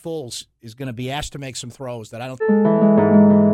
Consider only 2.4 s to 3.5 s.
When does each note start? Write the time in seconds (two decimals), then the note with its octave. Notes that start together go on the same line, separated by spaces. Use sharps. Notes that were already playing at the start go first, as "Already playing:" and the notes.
Already playing: A4
2.48 G#3
2.65 E3
2.81 G#3
2.97 G#2
3.14 G#3
3.30 E3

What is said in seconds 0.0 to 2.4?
Foles is going to be asked to make some throws that I don't